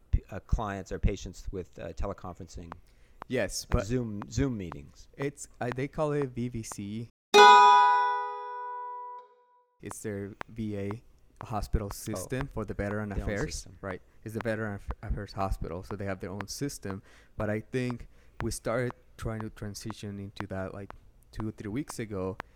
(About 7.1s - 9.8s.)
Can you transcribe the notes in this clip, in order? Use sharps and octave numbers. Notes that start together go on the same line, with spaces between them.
G#4 B4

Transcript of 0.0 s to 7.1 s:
uh, clients or patients with uh, teleconferencing. Yes, but Zoom Zoom meetings. It's uh, they call it VVC.